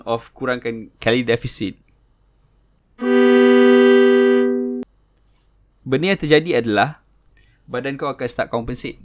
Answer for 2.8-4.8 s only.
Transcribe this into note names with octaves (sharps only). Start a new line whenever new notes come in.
B3 G4